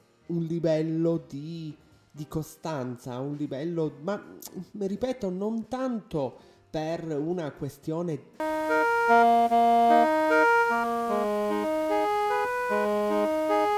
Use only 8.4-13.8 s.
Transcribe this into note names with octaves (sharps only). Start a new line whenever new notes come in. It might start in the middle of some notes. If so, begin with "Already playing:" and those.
Already playing: D#4
A#4
A#3
A#3
D#4
A#4
A#3
G#3
D#4
G#4
B4
G#3
D#4
G#4